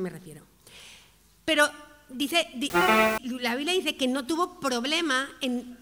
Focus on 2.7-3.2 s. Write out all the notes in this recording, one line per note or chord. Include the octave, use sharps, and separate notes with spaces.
F3
F#4
A3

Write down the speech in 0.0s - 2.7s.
me refiero. Pero dice,